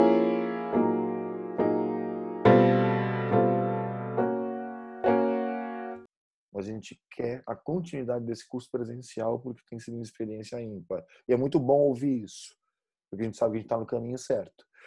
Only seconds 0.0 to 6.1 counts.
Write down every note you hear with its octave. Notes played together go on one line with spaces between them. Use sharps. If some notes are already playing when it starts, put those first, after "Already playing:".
Already playing: F3 A#3 C#4 E4 G#4
A#2 F#3 A#3 D#4 G#4
A#2 F#3 A#3 D#4 G#4
B2 G3 C4 F4 A4
B2 G3 C4 F4 A4
A#3 C#4 F#4
A#3 C#4 F#4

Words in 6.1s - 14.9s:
Mas a gente quer a continuidade desse curso presencial porque tem sido uma experiência ímpar. E é muito bom ouvir isso, porque a gente sabe que a gente está no caminho certo